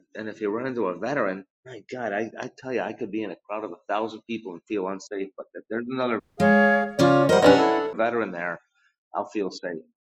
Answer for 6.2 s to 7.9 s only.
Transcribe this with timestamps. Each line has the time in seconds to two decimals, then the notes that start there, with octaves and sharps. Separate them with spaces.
6.40 G#3 G#4 C#5 F5
6.99 C#3 C#4 F4 C#5 D5
7.29 G3 A#4 C5 D#5 F#5
7.42 C3 F#3 C#4 D4 B4 C#5 D#5 F#5
7.57 E4 A4